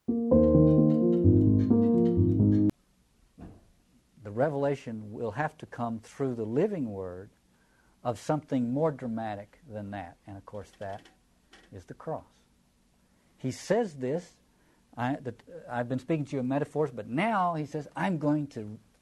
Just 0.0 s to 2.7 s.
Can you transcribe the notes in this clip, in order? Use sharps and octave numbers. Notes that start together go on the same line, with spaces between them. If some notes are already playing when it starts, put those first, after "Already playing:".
A#3
D#2 C5
D#3
A#3
F3
G#1
G#2
A#3
F3
G#1
G#2